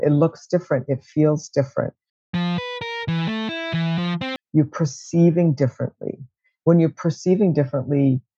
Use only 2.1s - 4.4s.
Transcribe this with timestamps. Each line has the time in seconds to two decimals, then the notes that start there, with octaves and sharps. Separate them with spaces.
2.34 F3
2.58 B4
2.81 A#4
3.08 E3
3.27 A3
3.49 E4
3.73 E3
3.98 F3
4.21 C4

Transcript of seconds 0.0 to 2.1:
It looks different. It feels different.